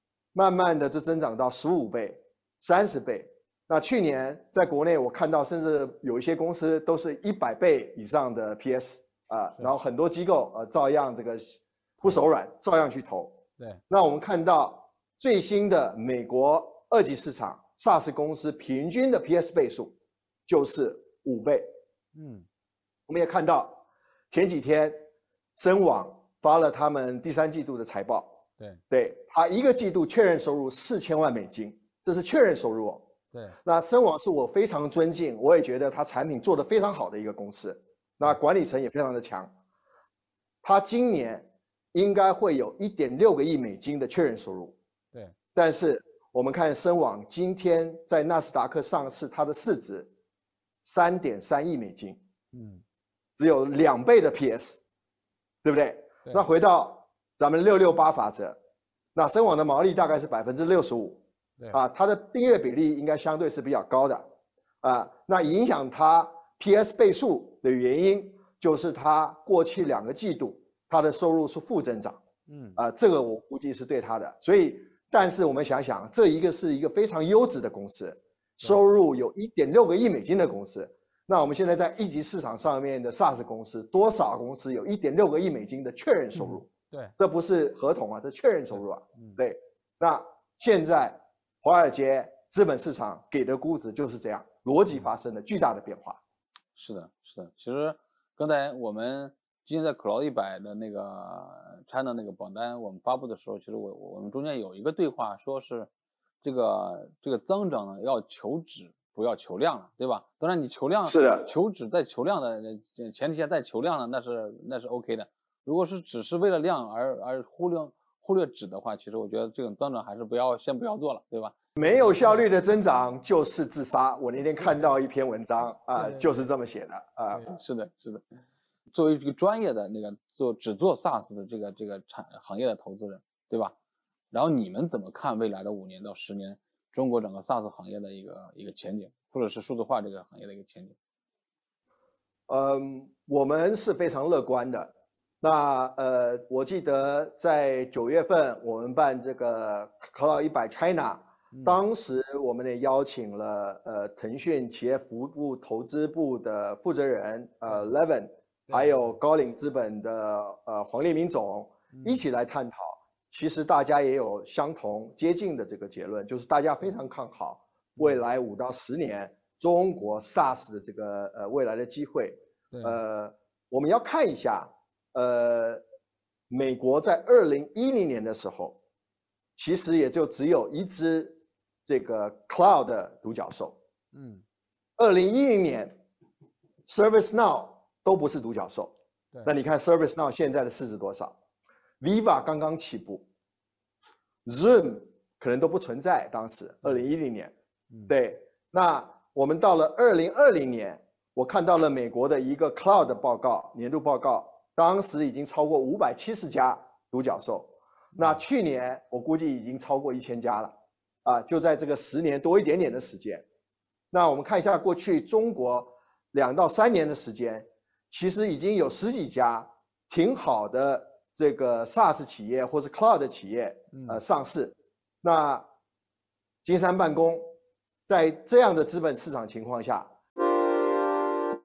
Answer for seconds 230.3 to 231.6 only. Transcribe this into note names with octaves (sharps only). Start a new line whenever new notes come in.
D4 F4 G4 A#4 C5